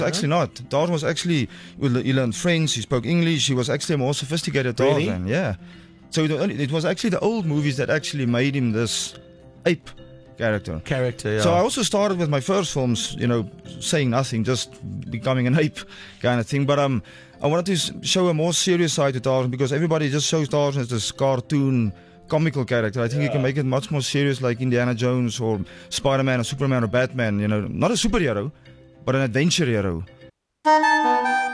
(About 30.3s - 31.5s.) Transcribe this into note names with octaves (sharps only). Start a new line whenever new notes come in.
D#4
A5
B3
G5